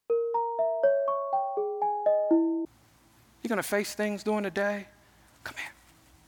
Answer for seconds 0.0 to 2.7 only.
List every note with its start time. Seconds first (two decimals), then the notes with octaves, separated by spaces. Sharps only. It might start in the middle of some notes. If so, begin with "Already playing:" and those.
0.10 A#4
0.34 A#5
0.59 E5
0.83 C#5
1.08 C#6
1.33 G5
1.57 G#4
1.82 G#5
2.06 D#5
2.31 E4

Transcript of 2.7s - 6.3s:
You're going to face things during the day? Come here.